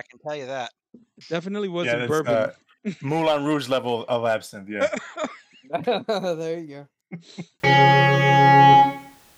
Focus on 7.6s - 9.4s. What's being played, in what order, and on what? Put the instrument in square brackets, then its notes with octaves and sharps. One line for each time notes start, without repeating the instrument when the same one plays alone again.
[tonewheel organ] C#3 F3 G#4 [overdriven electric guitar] C#4